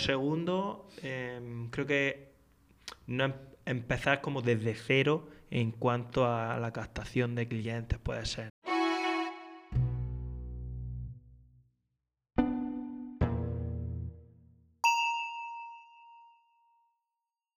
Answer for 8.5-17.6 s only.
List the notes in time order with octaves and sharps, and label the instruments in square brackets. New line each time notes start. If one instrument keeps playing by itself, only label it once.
[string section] E4 F#4 G#5
[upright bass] B1 B2
[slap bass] B3 D4
E2 A#2
[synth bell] A#5 E7 F7